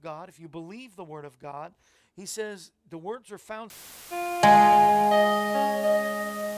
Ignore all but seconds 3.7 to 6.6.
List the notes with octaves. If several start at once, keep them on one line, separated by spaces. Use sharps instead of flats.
F4
G#3
D#5
C#4
D#5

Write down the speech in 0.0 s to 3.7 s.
God, if you believe the word of God, he says, The words were found,